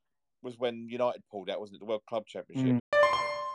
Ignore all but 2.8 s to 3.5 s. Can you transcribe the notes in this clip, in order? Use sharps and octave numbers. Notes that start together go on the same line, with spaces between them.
D5
C6
C6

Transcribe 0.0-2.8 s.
was when United pulled out, wasn't it? The World Club Championship, mm,